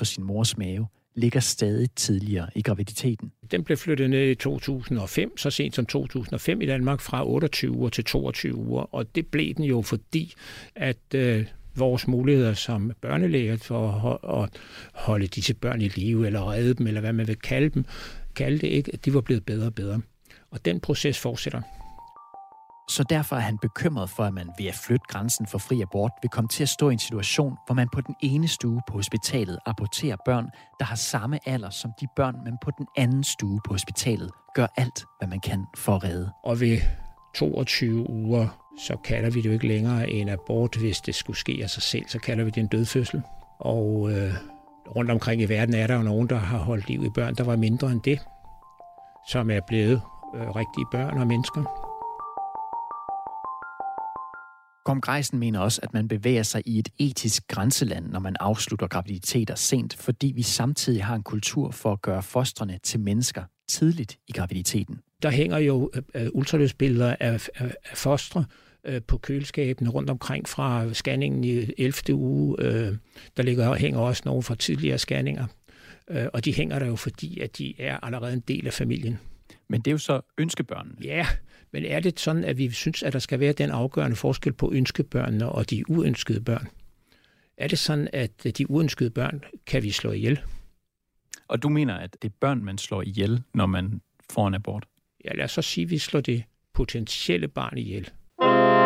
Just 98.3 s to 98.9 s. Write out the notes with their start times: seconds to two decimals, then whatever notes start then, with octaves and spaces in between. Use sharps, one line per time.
98.40 C3 G#3 C4 F4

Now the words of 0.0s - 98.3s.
sin mors mave, ligger stadig tidligere i graviditeten. Den blev flyttet ned i 2005, så sent som 2005 i Danmark, fra 28 uger til 22 uger, og det blev den jo fordi, at øh, vores muligheder som børnelæger for at holde disse børn i live, eller redde dem, eller hvad man vil kalde dem, kalde det ikke, de var blevet bedre og bedre. Og den proces fortsætter. Så derfor er han bekymret for, at man ved at flytte grænsen for fri abort vil komme til at stå i en situation, hvor man på den ene stue på hospitalet aborterer børn, der har samme alder som de børn, man på den anden stue på hospitalet gør alt, hvad man kan for at redde. Og ved 22 uger, så kalder vi det jo ikke længere en abort, hvis det skulle ske af sig selv, så kalder vi det en dødfødsel. Og øh, rundt omkring i verden er der jo nogen, der har holdt liv i børn, der var mindre end det, som er blevet øh, rigtige børn og mennesker. Kom Greisen mener også, at man bevæger sig i et etisk grænseland, når man afslutter graviditeter sent, fordi vi samtidig har en kultur for at gøre fostrene til mennesker tidligt i graviditeten. Der hænger jo øh, øh ultralydsbilleder af, af, af fostre øh, på køleskabene rundt omkring fra scanningen i 11. uge. Øh, der ligger, hænger også nogle fra tidligere scanninger. øh, og de hænger der jo, fordi at de er allerede en del af familien. Men det er jo så ønskebørnene. Ja, men er det sådan, at vi synes, at der skal være den afgørende forskel på ønskebørnene og de uønskede børn? Er det sådan, at de uønskede børn kan vi slå ihjel? Og du mener, at det er børn, man slår ihjel, når man får en abort? Ja, lad os så sige, at vi slår det potentielle barn ihjel.